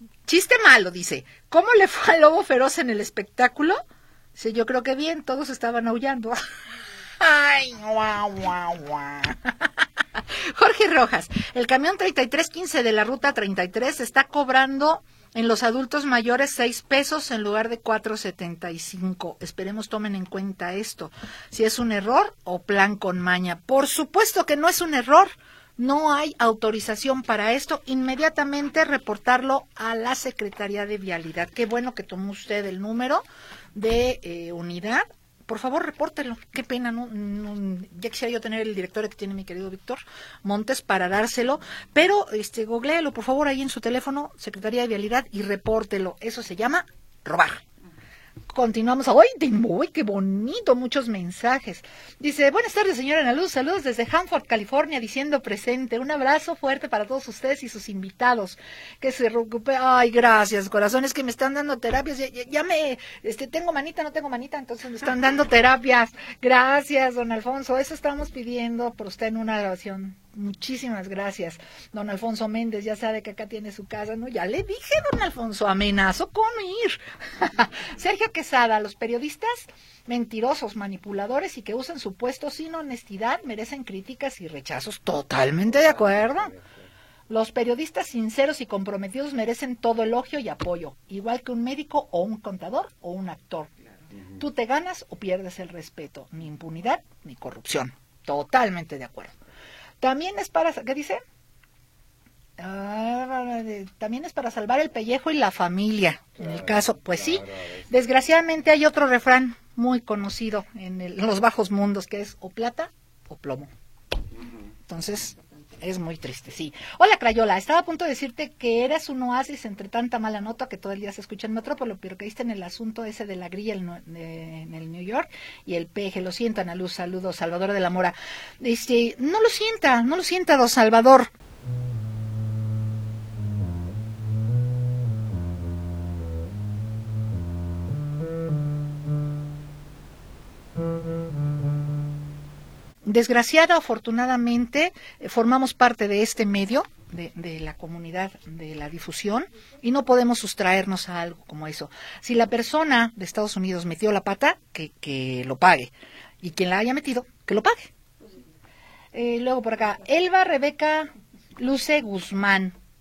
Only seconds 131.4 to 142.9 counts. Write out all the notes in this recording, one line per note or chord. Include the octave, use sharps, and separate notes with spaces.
B2
A2
G#2
F2
A2
A2
B2
A2
F2
F2
E2
G#2
A2
A2
F2
D3
E3
D3
D3
E3
E3
D3
D3